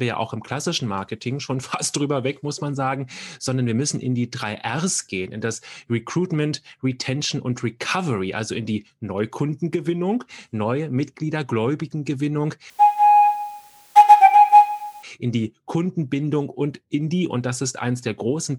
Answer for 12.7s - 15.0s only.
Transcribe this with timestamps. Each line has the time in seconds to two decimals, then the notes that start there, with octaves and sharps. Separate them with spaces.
12.79 G#5
12.99 G#5
13.96 G#5
14.09 G#5
14.21 G5
14.34 G#5
14.52 G#5